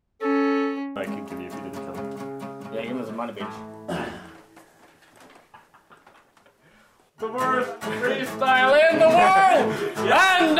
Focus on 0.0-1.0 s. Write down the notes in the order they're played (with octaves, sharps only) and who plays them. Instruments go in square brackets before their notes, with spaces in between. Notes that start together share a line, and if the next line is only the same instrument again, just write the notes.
[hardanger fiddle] C#4 [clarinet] A4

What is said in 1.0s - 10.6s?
I could give you if you didn't kill me. Yeah, give me some money, bitch. The worst freestyle in the world! And